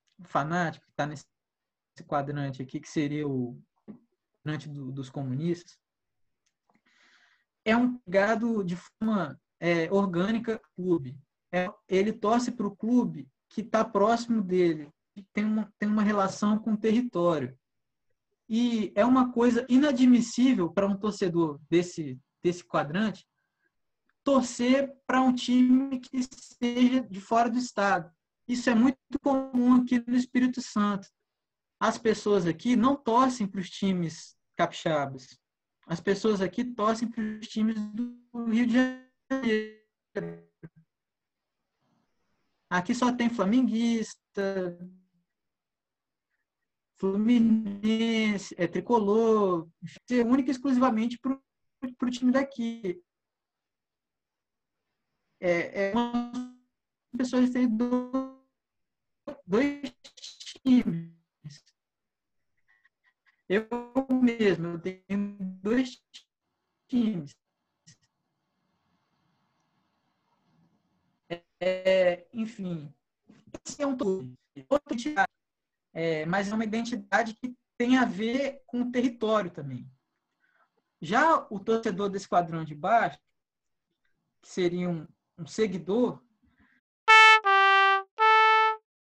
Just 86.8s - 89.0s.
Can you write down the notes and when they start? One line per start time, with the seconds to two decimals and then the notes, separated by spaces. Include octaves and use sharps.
87.09 A4
87.46 G4
88.20 A4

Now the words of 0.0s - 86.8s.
fanático que está nesse quadrante aqui, que seria o quadrante do, dos comunistas, é um ligado de forma é, orgânica clube. É, ele torce para o clube que está próximo dele, que tem uma, tem uma relação com o território. E é uma coisa inadmissível para um torcedor desse, desse quadrante torcer para um time que seja de fora do estado. Isso é muito comum aqui no Espírito Santo. As pessoas aqui não torcem para os times capixabas. As pessoas aqui torcem para os times do Rio de Janeiro. Aqui só tem flamenguista, Fluminense, é tricolor, é única e exclusivamente para o time daqui. É, é uma pessoa que tem dois times. Eu mesmo, eu tenho dois times. É, enfim, esse é um todo. É, mas é uma identidade que tem a ver com o território também. Já o torcedor desse quadrão de baixo, que seria um, um seguidor,